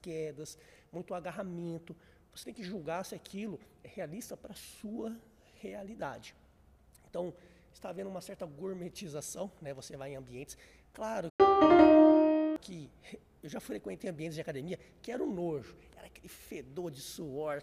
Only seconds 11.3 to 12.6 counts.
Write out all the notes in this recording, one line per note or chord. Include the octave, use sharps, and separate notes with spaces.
G4
D#4
F4
D#4